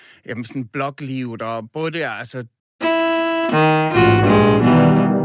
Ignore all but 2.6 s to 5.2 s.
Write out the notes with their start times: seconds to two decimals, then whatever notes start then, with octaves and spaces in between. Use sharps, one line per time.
2.81 E4
3.52 D#3
3.93 A1 G#2 F4 F#4
4.23 A#1 G2 G#3
4.61 B2 D#3 E3 G3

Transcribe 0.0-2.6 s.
jamen, sådan bloglivet, og både der, altså,